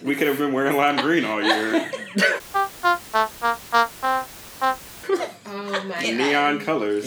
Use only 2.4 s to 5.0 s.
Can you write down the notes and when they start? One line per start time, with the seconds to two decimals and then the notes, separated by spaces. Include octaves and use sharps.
2.55 G4
2.84 F4
3.14 A3
3.43 A#3
3.73 A#3
4.02 C4
4.61 C4